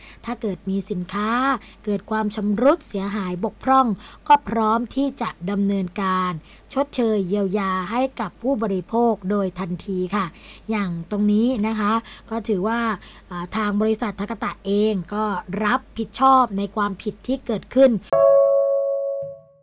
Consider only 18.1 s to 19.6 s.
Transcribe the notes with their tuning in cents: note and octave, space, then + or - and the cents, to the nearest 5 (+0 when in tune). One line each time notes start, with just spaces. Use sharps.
C#5 +0 E5 +0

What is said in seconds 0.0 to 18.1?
ถ้าเกิดมีสินค้าเกิดความชำรุดเสียหายบกพร่องก็พร้อม้อมที่จะดำเนินการชดเชยเยียวยาให้กับผู้บริโภคโดยทันทีค่ะอย่างตรงนี้นะคะก็ถือว่าทางบริษัททักตะเองก็รับผิดชอบในความผิดที่เกิดขึ้น